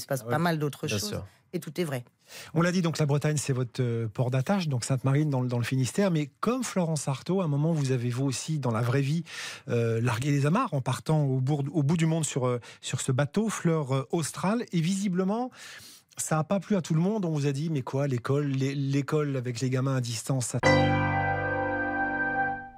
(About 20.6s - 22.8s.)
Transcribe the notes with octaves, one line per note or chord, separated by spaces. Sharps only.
G1 C5 G5 B5 B6